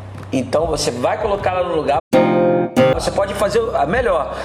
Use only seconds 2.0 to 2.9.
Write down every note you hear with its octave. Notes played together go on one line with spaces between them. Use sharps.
D2 C3 F3 C4 D#4
C3 D#3